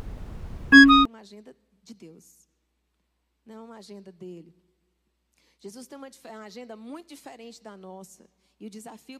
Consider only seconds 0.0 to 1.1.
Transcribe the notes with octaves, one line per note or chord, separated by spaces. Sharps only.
C#4 G#6
D#6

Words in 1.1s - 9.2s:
uma agenda de Deus, não é uma agenda dele. Jesus tem uma, uma agenda muito diferente da nossa. E o desafio